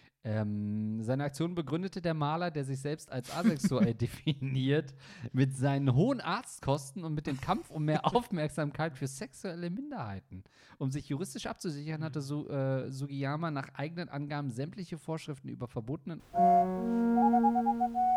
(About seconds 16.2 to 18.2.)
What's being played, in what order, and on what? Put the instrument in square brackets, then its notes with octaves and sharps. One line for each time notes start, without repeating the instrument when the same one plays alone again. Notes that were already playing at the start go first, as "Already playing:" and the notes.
[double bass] F#3 [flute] F5
[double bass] A#3
[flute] F#5
G#5
F#5
G#5
F#5
G#5
F#5
F#5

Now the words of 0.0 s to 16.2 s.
Ähm, seine Aktion begründete der Maler, der sich selbst als asexuell definiert, mit seinen hohen Arztkosten und mit dem Kampf um mehr Aufmerksamkeit für sexuelle Minderheiten. Um sich juristisch abzusichern, hatte Su äh, Sugiyama nach eigenen Angaben sämtliche Vorschriften über verbotenen